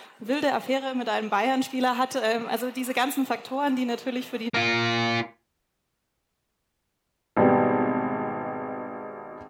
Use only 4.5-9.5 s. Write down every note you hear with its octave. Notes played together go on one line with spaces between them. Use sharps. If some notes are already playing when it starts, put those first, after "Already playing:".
A#3 F4
G#1 B2 G3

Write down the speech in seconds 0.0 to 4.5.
wilde Affäre mit einem Bayern-Spieler hat, ähm, also diese ganzen Faktoren, die natürlich für die